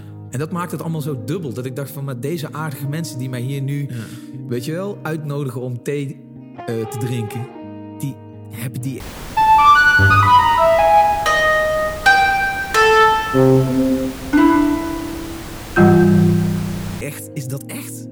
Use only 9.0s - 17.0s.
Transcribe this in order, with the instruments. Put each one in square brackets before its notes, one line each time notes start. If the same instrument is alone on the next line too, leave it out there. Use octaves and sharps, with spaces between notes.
[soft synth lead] A5
D6
F#6
G2
D#6
B5
A#5
E5
G#5
[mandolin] D#5
G5
A4
[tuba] C3
C4
[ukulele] D4 E4
[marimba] G#2 E3 G3 F4 G6